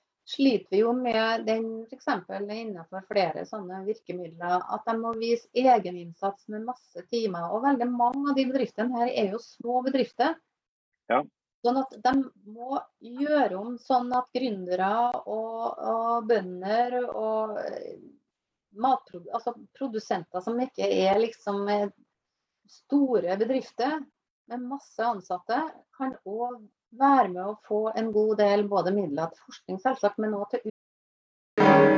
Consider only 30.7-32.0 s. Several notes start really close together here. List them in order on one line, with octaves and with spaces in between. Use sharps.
G#3 G3 D#3 C#4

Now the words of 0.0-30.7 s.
sliter vi jo med den f.eks. innenfor flere sånne virkemidler, at de må vise egeninnsats med masse timer. Og veldig mange av de bedriftene her er jo små bedrifter. Ja. Sånn at de må gjøre om sånn at gründere og, og bønder og eh, altså produsenter som ikke er liksom store bedrifter med masse ansatte, kan òg være med å få en god del både midler til forskning, selvsagt, men òg til